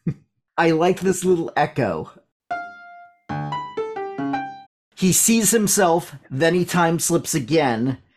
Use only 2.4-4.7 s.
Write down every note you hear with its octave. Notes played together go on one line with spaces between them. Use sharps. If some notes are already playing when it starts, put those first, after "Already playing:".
F5
D2
B5
A4
G4
C#3
G5